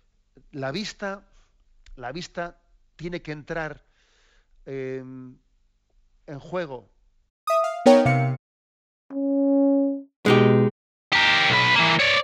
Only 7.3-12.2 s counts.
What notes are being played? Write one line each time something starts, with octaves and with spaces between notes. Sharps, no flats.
E5 D#6
F5
B3 D#4 A#4 C#5 G5
C3 F5 C#7
C#4
B2 G#3 D#4 G4
G4 A#4
B1 B4
E3 A#3
C#5 D5